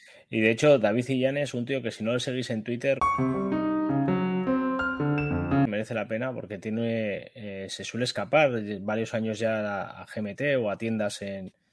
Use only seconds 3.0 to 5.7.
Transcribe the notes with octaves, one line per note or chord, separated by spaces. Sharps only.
C#6
C3
G3
D#4
C#3
F#3
C4
F6
D3
E7
F2
C#3